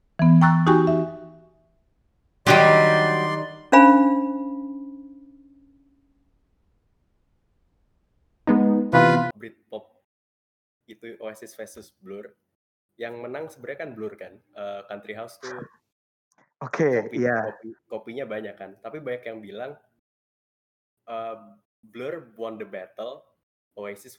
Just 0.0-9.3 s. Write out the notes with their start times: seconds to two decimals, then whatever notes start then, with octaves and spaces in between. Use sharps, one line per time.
0.19 E3 B3
0.41 G5 A#5 C#6 E6 F#6 A6
0.67 D#4 F#4 G4 G5 G#5 C#6
0.87 E5
2.47 D#3 F#3 G3 D#4 G4 D5 C6
3.72 C#4 D4 C5 F5 G#5 B5
8.47 G#3 B3 D#4
8.93 C3 E3 B3 F4 B4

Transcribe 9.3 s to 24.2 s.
Britpop itu Oasis versus Blur, yang menang sebenarnya kan Blur kan. Uh, Country House tuh Oke, okay, iya. Kopi, kopinya banyak kan. Tapi banyak yang bilang uh, Blur won the battle, Oasis